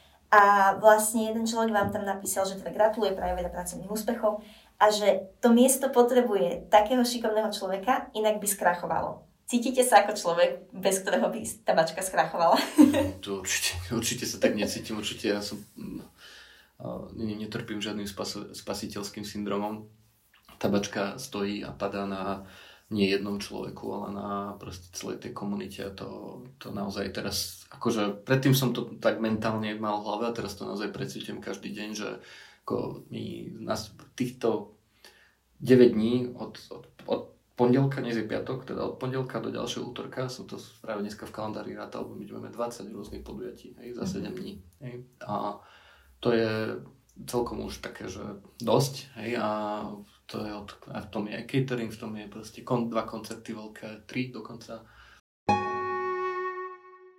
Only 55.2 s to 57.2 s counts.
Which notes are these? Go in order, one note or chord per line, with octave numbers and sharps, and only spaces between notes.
F#4 G#5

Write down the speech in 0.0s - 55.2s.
A vlastne jeden človek vám tam napísal, že teda gratuluje práve veľa pracovných úspechov a že to miesto potrebuje takého šikovného človeka, inak by skrachovalo. Cítite sa ako človek, bez ktorého by tabačka skrachovala? To určite, určite sa tak necítim. Určite ja som mm, netrpím žiadnym spasiteľským syndromom. Tabačka stojí a padá na nie jednom človeku, ale na proste celej tej komunite a to, to naozaj teraz, akože predtým som to tak mentálne mal v hlave a teraz to naozaj precítim každý deň, že ako my nás týchto 9 dní od, od, od pondelka, dnes je piatok, teda od pondelka do ďalšieho útorka, som to práve dneska v kalendári rátal, my máme 20 rôznych podujatí hej, za 7 dní. Hej. A to je celkom už také, že dosť, hej, a to je od, a v tom je catering, v tom je proste kon, dva koncerty veľké, tri dokonca.